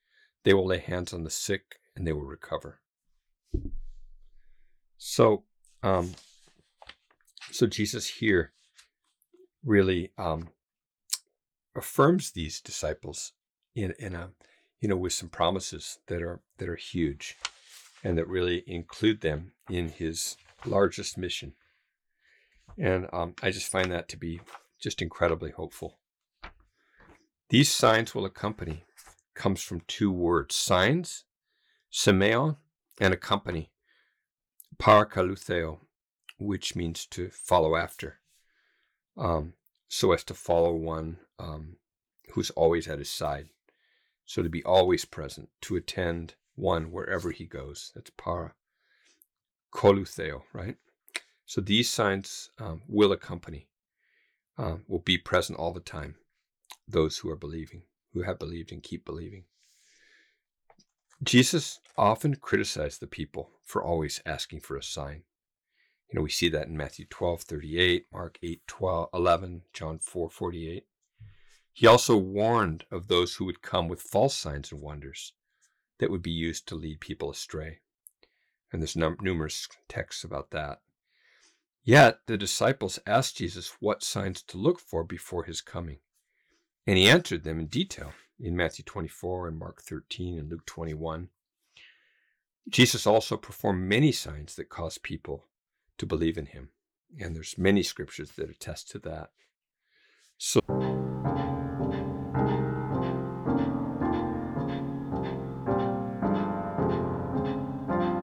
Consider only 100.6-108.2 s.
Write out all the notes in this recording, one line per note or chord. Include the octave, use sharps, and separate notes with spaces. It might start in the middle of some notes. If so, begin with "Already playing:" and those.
C2 C3 D#3 G3 C4
F1 D#2 C#3
F1 D#2 C#3 G3
C2 C3 D#3 G#3
C2 C3 F3
F1 F2 D#3 A#3 C#4
F1 D#2 D#3 A#3 F4
C#3 F3 A#3
C2 C3 F3
A#2 G3 C4
G1 G2 F3 G#3 D#4
G1 F2 C3 F3 G#3
C#3 G#3 C4
G2 F3 C4 F4 C5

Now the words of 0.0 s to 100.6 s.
They will lay hands on the sick and they will recover. So, um, so Jesus here really um, affirms these disciples in in a you know with some promises that are that are huge, and that really include them in his largest mission. And um, I just find that to be just incredibly hopeful. These signs will accompany comes from two words signs, semeo, and accompany, parakalutheo, which means to follow after. Um, so as to follow one um, who's always at his side. So to be always present, to attend one wherever he goes. That's para. Kolutheo, right? So these signs um, will accompany, uh, will be present all the time those who are believing, who have believed and keep believing. Jesus often criticized the people for always asking for a sign. You know, we see that in Matthew 12, 38, Mark 8, 12, 11, John 4, 48. He also warned of those who would come with false signs and wonders that would be used to lead people astray. And there's num- numerous texts about that. Yet the disciples asked Jesus what signs to look for before his coming. And he answered them in detail in Matthew 24 and Mark 13 and Luke 21. Jesus also performed many signs that caused people to believe in him. And there's many scriptures that attest to that. So